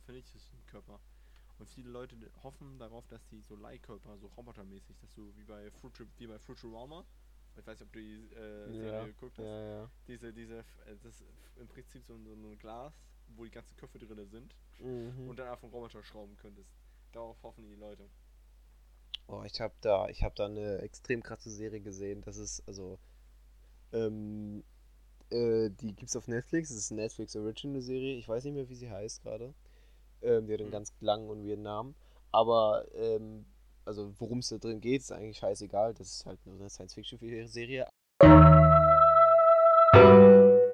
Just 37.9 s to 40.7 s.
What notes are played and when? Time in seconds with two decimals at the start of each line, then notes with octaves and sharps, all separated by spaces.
38.21 D#2 D#3 C#5 E5
39.93 G#2 G3 F#4 B4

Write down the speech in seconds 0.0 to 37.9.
vernichtet es den Körper. Und viele Leute hoffen darauf, dass die so Leihkörper, so robotermäßig, dass du wie bei, Futur wie bei Futurama, ich weiß nicht, ob du die äh, Serie Ja, geguckt hast, ja, ja. diese, diese, äh, das ist im Prinzip so, ein- so ein Glas, wo die ganzen Köpfe drin sind Mhm. und dann auf den Roboter schrauben könntest. Darauf hoffen die Leute. Oh, ich habe da, ich habe da eine extrem krasse Serie gesehen. Das ist also, ähm, äh, die gibt's auf Netflix. Das ist eine Netflix Original Serie. Ich weiß nicht mehr, wie sie heißt gerade. Ähm, die hat einen Mhm. ganz langen und weirden Namen. Aber ähm, also worum es da drin geht, ist eigentlich scheißegal. Das ist halt nur eine Science-Fiction-Serie.